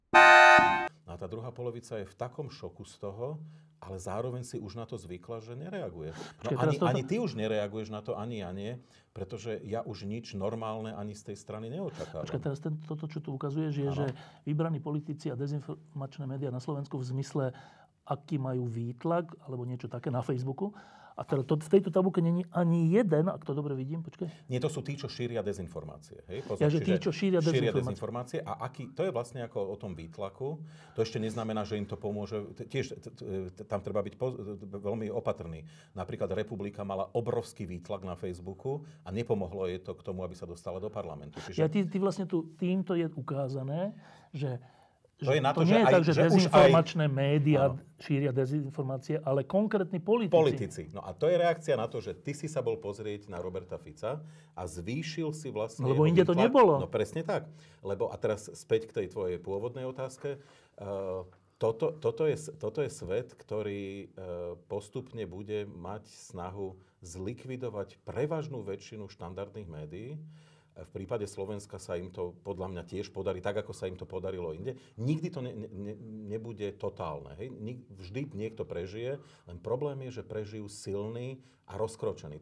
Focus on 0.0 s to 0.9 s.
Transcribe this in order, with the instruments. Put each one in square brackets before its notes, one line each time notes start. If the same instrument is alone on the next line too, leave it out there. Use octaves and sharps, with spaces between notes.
[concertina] F4 D#5 F#5 G5 A5 D#6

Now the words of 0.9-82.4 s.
A tá druhá polovica je v takom šoku z toho, ale zároveň si už na to zvykla, že nereaguje. No ani, toto... ani ty už nereaguješ na to, ani ja nie, pretože ja už nič normálne ani z tej strany neočakávam. Počkaj, teraz ten, toto, čo tu ukazuješ, je, ano. že vybraní politici a dezinformačné médiá na Slovensku v zmysle, aký majú výtlak, alebo niečo také na Facebooku, a teda to, v tejto tabulke není ani jeden, ak to dobre vidím, počkaj. Nie, to sú tí, čo šíria dezinformácie. Hej? Pozor, ja, že tí, čo šíria šíria dezinformácie. A aký, to je vlastne ako o tom výtlaku. To ešte neznamená, že im to pomôže. Tiež tam treba byť veľmi opatrný. Napríklad Republika mala obrovský výtlak na Facebooku a nepomohlo jej to k tomu, aby sa dostala do parlamentu. Čiže... Ja, ty, ty vlastne tu, týmto je ukázané, že to, je na to, to nie že je aj, tak, že, že dezinformačné aj... médiá áno. šíria dezinformácie, ale konkrétni politici. Politici. No a to je reakcia na to, že ty si sa bol pozrieť na Roberta Fica a zvýšil si vlastne... No, lebo inde to nebolo. No presne tak. Lebo a teraz späť k tej tvojej pôvodnej otázke. Uh, toto, toto, je, toto je svet, ktorý uh, postupne bude mať snahu zlikvidovať prevažnú väčšinu štandardných médií v prípade Slovenska sa im to podľa mňa tiež podarí, tak ako sa im to podarilo inde. Nikdy to ne, ne, nebude totálne. Hej? Vždy niekto prežije, len problém je, že prežijú silný a rozkročený.